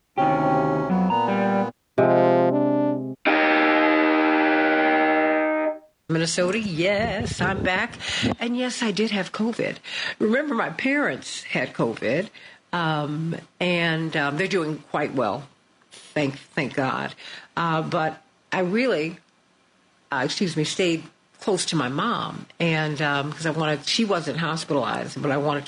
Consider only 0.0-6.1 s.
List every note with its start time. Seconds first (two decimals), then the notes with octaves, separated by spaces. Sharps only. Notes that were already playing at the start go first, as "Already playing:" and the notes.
0.18 D2 C3 D#3 C#4 G4
0.90 F2 F#3 B3
1.10 A#2 B3 A#5
1.28 G3
1.98 C3 F3 G#3
2.52 D4
3.27 D#4 G4